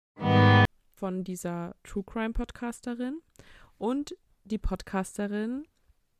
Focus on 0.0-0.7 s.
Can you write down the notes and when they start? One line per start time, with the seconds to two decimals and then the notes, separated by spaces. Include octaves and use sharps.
0.20 G#2 D#3 G3 B3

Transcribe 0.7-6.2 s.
von dieser True Crime Podcasterin und die Podcasterin